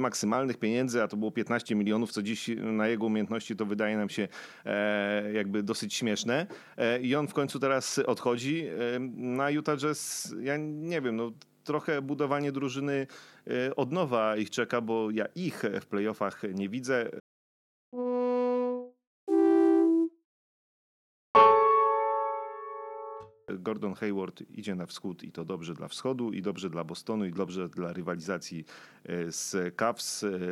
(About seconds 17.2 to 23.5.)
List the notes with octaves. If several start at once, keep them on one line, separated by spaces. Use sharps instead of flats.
B3
E4 G4
G#4 A4 C#5 A5 C#6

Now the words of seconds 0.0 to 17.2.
maksymalnych pieniędzy, a to było 15 milionów, co dziś na jego umiejętności to wydaje nam się e, jakby dosyć śmieszne. E, I on w końcu teraz odchodzi. E, na Utah Jazz, ja nie wiem, no trochę budowanie drużyny e, od nowa ich czeka, bo ja ich w playoffach nie widzę.